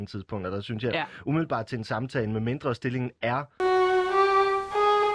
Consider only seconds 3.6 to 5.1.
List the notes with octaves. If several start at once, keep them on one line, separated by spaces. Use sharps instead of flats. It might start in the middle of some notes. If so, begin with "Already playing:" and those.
Already playing: F#4
G4
G#4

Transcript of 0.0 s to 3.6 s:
andet tidspunkt. Og der synes jeg, Ja. umiddelbart til en samtale, med mindre stillingen er